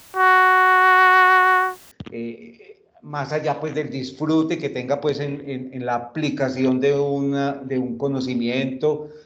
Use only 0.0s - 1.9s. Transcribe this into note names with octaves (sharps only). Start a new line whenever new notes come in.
F#4